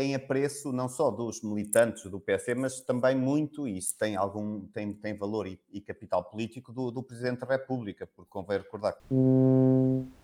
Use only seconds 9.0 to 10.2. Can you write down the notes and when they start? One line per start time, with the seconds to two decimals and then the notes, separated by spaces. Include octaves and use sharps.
9.11 C3